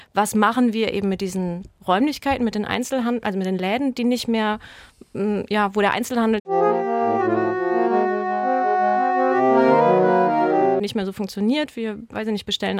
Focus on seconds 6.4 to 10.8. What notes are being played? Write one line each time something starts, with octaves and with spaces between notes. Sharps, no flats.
F3 G4
G#4
A#3 G4
A#3
A2
A2 F#4
F4
F3 F#4
F3
A#3
G#3 F#4
G#3
G#3
C4
G#3
G#3
C4
C4
C3 G4
A#3
A#4
D#3 C5
B4
F#3
A#3 B4
D#3
A#4
F#3
G4
C3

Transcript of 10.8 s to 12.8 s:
nicht mehr so funktioniert. Wir, weiß ich nicht, bestellen